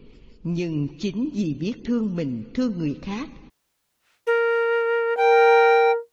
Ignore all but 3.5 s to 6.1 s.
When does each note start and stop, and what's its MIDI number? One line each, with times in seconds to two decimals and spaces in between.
4.27 5.16 70
5.17 5.98 70
5.17 5.91 79